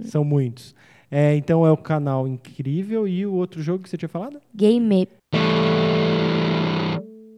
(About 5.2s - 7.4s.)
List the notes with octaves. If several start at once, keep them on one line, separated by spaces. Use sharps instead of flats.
E3 G3 A3